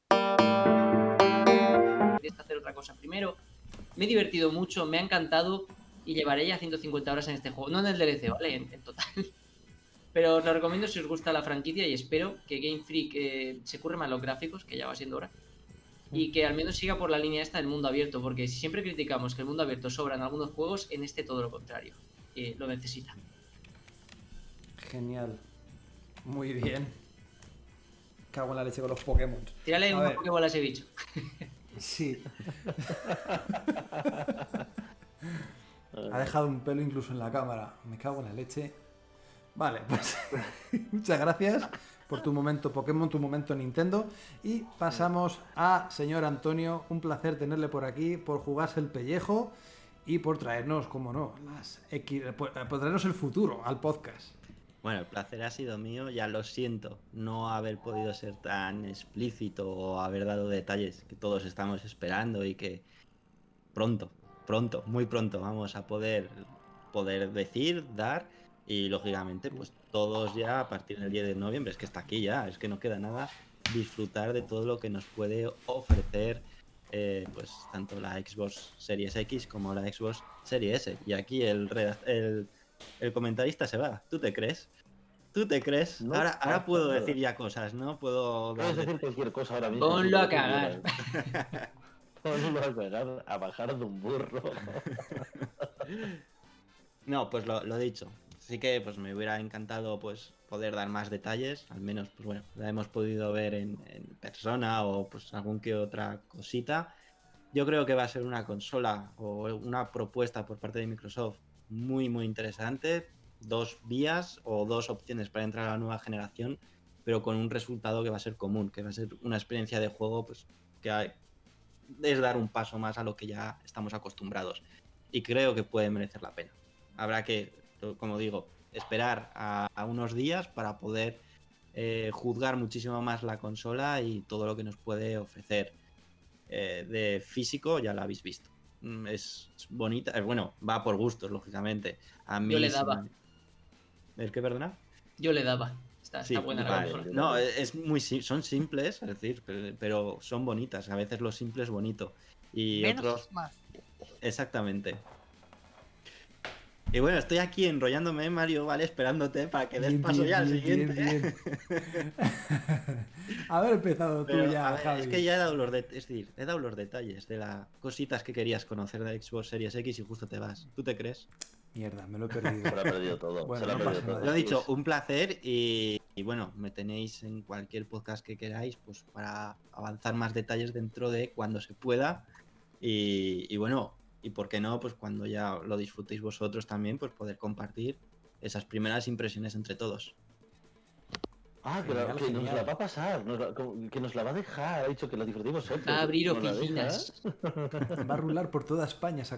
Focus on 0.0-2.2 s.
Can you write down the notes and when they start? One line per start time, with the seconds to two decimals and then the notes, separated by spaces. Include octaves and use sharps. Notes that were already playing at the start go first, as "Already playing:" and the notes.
0.11 G3 A#3
0.39 A2 G3
0.65 A3
0.92 A2
1.19 G3 G4
1.46 G3 A#3
1.74 F4
2.00 G#3